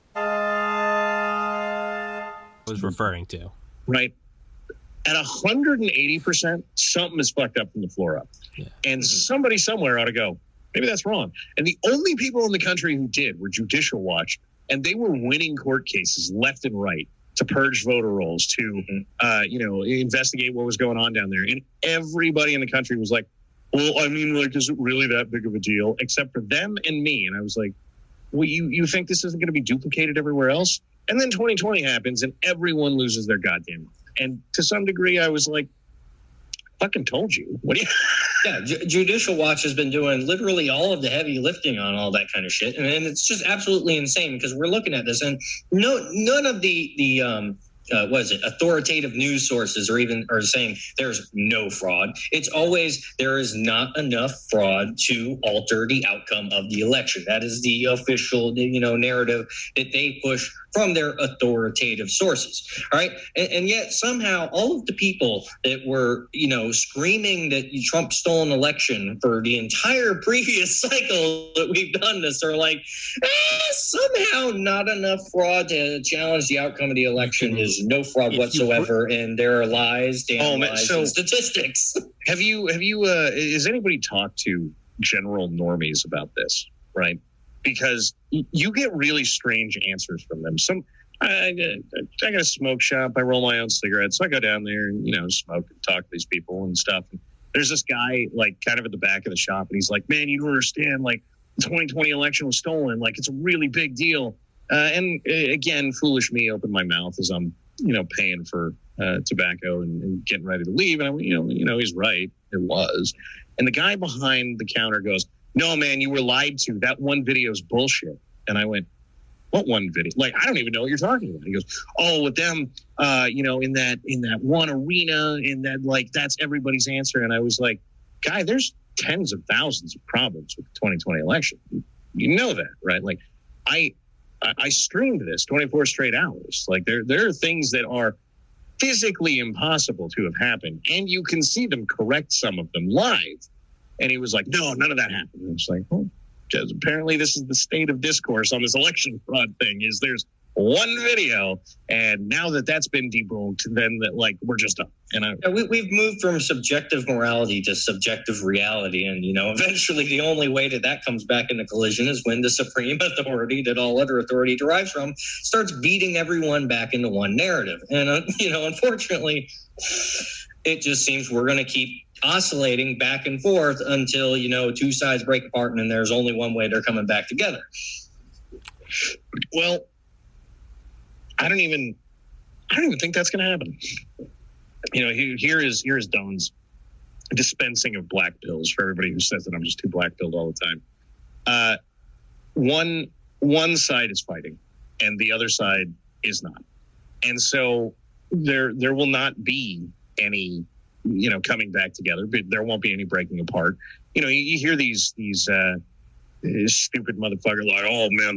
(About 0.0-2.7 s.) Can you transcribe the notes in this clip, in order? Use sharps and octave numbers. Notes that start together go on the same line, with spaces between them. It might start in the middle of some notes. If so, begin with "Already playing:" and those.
G#3 D#5 F5 A5